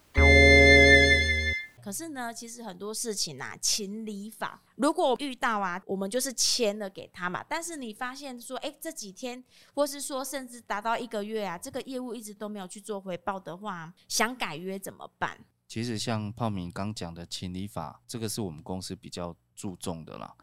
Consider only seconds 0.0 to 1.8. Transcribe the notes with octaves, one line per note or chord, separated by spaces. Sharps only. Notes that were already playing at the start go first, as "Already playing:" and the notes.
D#2 C#3 A6 C7